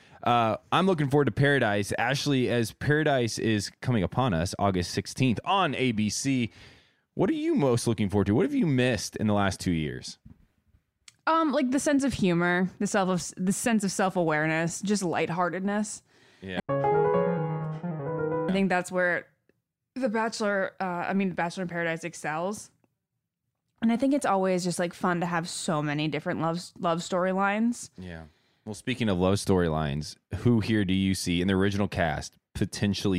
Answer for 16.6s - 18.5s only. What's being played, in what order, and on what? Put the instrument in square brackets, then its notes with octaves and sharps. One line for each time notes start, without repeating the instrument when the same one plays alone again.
[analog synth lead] C#3 [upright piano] C#5
[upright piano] G#4
[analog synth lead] D#3 [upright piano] A#4
[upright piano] B4
[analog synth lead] F3 [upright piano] C#5
[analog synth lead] F3
D#3
D#3
D#3
F3
D#3
C#3
[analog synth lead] D#3 [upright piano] B4
[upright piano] A#4
B4